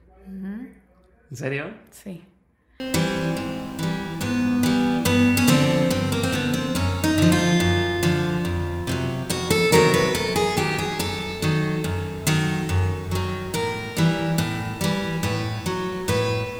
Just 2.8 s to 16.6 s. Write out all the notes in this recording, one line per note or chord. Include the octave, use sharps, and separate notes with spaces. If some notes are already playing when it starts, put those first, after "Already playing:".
Already playing: C4
E3 G3
G#2
E3 G3
G#2 B3
E3 G3
G2 B3
C#4
D3 F3 C4
G2 C4
A#3
C4
D3 F3 B3
C4
F#2 C#4
D#4
D3 F3
F4
F#2
D3 F3
F2
C3 D#3 F#3
F2 F#4
A4
C3 D#3 F#3 A#4
B4
F#2 A4
G#4
D#3 F#3 G4
G#4
F#2 A4
D#3 F#3
F#2
D#3 F#3
F#2
D#3 F#3
A2 A#4
E3 G3
A2
E3 G3
A2 B4
F#3
A2 B4